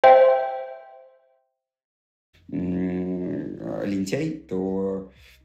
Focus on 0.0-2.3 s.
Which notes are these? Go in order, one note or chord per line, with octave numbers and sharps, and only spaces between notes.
C5 E5 G5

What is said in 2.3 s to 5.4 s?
лентяй, то